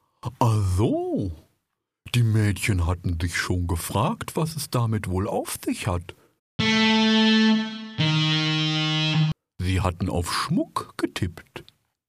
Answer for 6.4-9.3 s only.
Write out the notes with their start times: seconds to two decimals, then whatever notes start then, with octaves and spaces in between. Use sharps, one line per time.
6.60 A3
7.99 D#3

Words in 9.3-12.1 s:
Sie hatten auf Schmuck getippt.